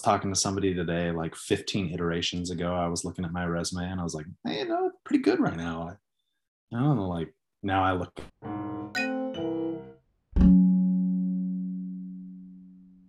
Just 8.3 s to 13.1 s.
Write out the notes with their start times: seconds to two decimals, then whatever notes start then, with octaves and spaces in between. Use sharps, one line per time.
8.42 E1 C2 G#2
8.95 A3 C4 F#5 F#6 A#6 D#7
9.34 C2 E3 A#4 F#7
10.36 F#3 C#4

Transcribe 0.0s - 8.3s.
talking to somebody today, like 15 iterations ago. I was looking at my resume and I was like, hey, you know, pretty good right now. I, I don't know, like now I look